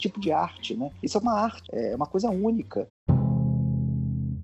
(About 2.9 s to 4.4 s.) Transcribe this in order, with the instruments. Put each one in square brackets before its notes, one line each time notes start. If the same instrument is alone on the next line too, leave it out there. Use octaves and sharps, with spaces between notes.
[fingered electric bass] E2 C3 E3 G#3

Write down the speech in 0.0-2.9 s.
tipo de arte, né? Isso é uma arte, é uma coisa única.